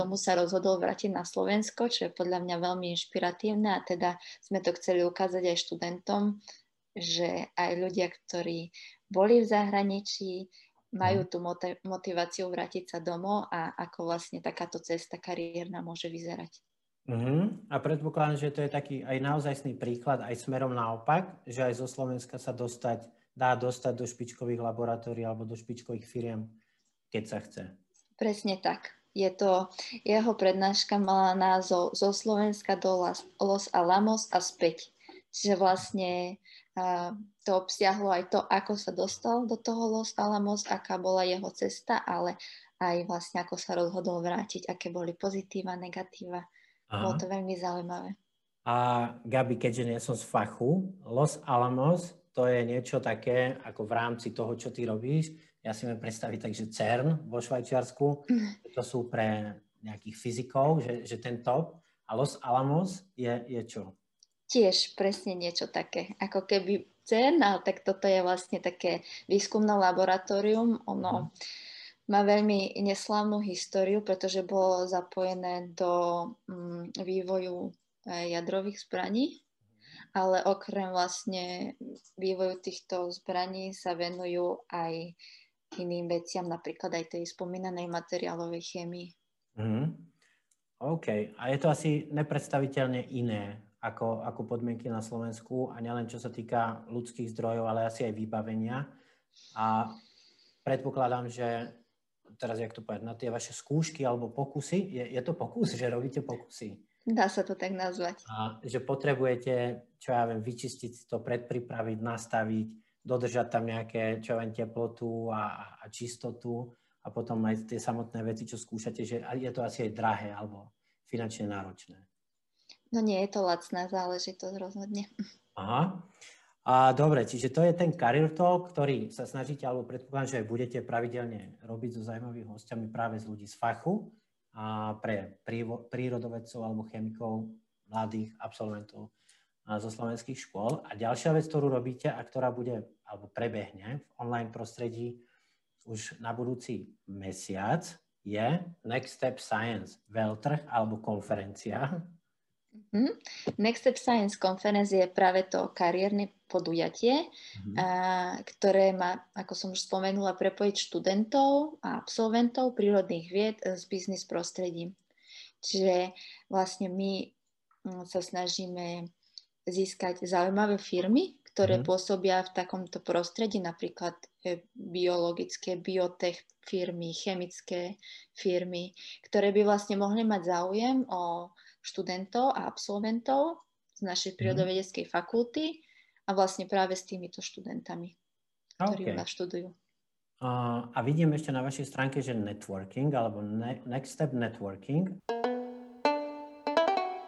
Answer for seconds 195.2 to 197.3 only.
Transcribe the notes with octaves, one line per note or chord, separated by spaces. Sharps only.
A#3
B3
D4
D4
E4
G4
F#4